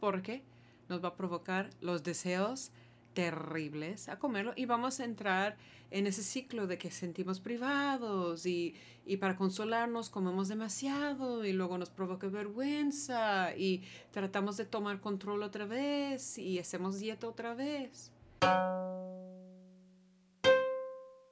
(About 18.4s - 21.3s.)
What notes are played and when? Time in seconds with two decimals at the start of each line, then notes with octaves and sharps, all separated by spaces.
18.42 F#3
20.44 C5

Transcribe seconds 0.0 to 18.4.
Porque nos va a provocar los deseos terribles a comerlo y vamos a entrar en ese ciclo de que sentimos privados y, y, para consolarnos comemos demasiado y luego nos provoca vergüenza y tratamos de tomar control otra vez y hacemos dieta otra vez.